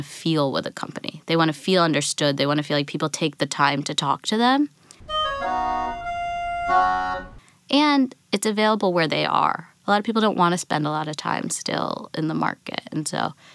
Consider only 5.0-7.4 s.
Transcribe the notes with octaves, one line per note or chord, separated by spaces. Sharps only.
D#5
C#5
B3 D#4 F#4 F5
F5
F#3 C#4 F#4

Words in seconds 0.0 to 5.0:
to feel with a company. They want to feel understood. They want to feel like people take the time to talk to them.